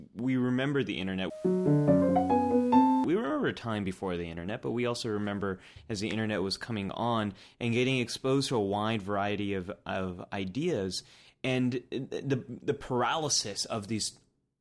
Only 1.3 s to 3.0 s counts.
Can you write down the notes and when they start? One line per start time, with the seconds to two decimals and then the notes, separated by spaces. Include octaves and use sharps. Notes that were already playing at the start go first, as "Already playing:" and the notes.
Already playing: D#5
1.44 F#3
1.66 D3
1.87 F#2 D5
2.02 C5
2.08 F#2
2.16 F#5
2.30 B3 G#5
2.51 B3
2.72 C4 A5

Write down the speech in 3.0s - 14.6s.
We remember a time before the internet, but we also remember as the internet was coming on and getting exposed to a wide variety of of ideas, and the the paralysis of these